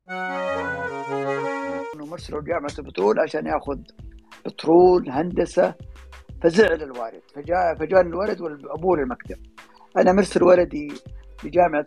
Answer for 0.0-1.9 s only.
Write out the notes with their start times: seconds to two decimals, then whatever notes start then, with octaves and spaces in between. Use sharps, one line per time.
0.08 F#3 F#5
0.28 C#4
0.34 D#5
0.47 F2
0.56 A#4
0.60 B4
0.67 C#3
0.86 C#3 A#4
1.05 C#3
1.11 G#4
1.24 C#4 G#4
1.37 A#4
1.43 C#4
1.63 F2